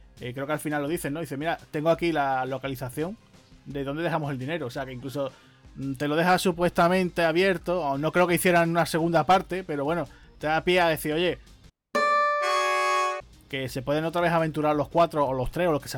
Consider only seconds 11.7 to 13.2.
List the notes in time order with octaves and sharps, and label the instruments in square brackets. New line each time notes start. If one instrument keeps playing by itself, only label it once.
[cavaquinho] D5
[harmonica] F#4 G#4 C#6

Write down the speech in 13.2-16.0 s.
que se pueden otra vez aventurar los cuatro o los tres o los que se